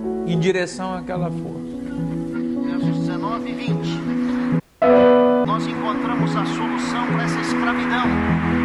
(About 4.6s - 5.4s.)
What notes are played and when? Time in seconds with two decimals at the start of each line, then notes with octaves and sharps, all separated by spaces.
4.82 B3 E5
4.90 D5
4.97 B4